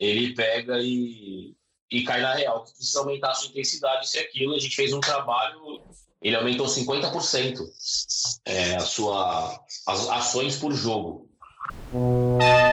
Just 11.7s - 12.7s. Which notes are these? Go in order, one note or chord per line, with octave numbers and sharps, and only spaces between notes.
B2
D#5 A5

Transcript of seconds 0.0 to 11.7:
Ele pega e, e cai na real, que precisa aumentar a sua intensidade, isso e aquilo. A gente fez um trabalho, ele aumentou 50% é, a sua, as ações por jogo,